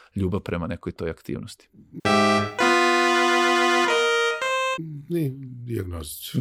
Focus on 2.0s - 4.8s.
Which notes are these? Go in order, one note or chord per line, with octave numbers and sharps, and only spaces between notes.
G#2 G4 E5
B3 F4 B4
A#4 D#5
C5